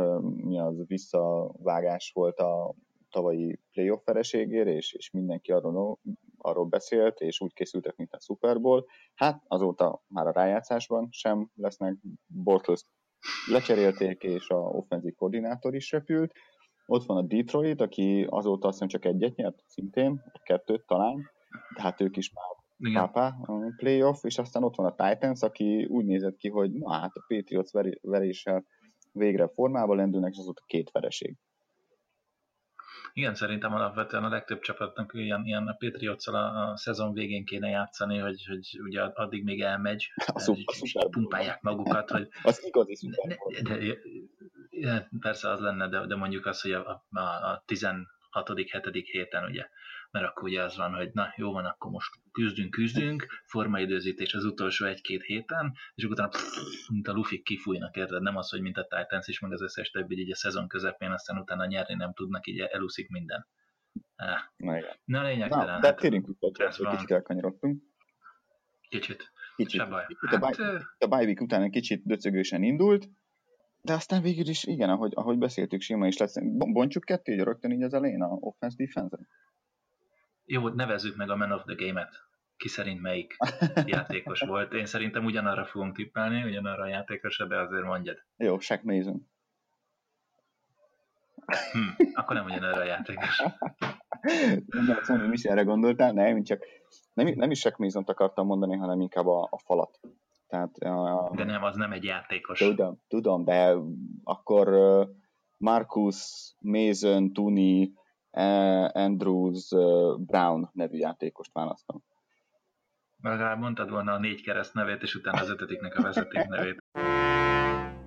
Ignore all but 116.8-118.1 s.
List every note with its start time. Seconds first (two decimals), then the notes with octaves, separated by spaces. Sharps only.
116.96 C2 D3 F3